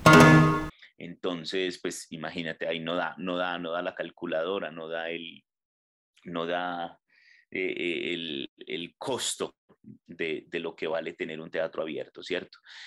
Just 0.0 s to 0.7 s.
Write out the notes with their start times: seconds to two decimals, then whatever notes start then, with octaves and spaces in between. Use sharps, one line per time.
0.06 D#3
0.13 E2
0.20 D#3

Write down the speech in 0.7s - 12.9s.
Entonces, pues imagínate, ahí no da, no da, no da la calculadora, no da el, no da eh, el, el, costo de, de, lo que vale tener un teatro abierto, ¿cierto?